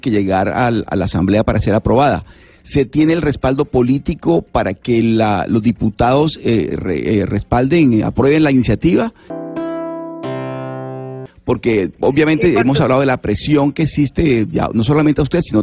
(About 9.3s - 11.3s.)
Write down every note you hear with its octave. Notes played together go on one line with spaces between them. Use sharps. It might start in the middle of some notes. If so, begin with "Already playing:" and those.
Already playing: E3 C4 D4 G4
E4
C3 G3 C4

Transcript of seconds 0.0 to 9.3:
que llegar al- a la Asamblea para ser aprobada. ¿Se tiene el respaldo político para que la, los diputados eh, re- eh, respalden, aprueben la iniciativa?